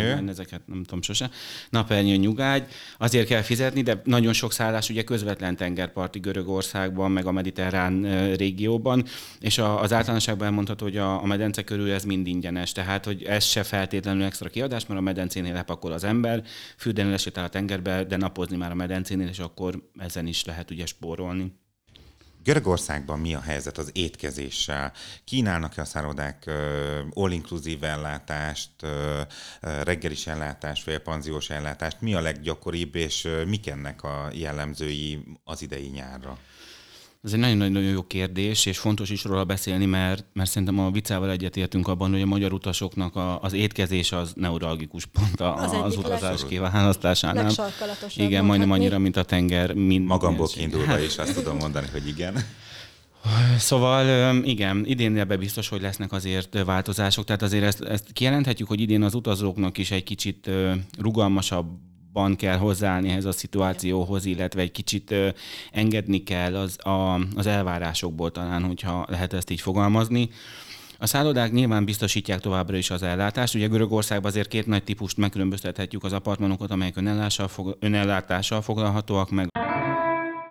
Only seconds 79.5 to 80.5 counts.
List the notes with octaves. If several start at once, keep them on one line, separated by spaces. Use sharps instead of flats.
A#3
D4
E4
C#3
E4